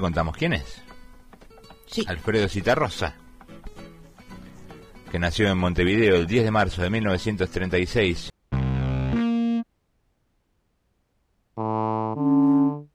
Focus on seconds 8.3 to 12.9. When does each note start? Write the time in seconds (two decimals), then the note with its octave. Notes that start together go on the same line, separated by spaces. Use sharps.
8.53 C2
9.13 A#3
11.58 A2
12.16 D3 C#4